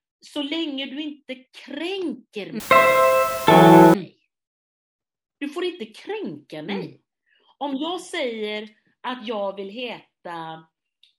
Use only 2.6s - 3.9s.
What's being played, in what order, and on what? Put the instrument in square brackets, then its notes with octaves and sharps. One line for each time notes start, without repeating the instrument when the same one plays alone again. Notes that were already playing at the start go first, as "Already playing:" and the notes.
[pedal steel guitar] C5 E5
[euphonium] E3 [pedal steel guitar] F#3 A4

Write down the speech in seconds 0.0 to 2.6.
så länge du inte kränker mm.